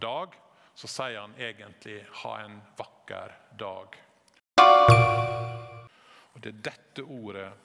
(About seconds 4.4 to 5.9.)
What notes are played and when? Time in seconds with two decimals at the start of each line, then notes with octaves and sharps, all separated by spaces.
4.58 F4 F#4 D5
4.88 A#2 C#6 D7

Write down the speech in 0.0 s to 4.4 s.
dag', så sier han egentlig 'ha en vakker dag'.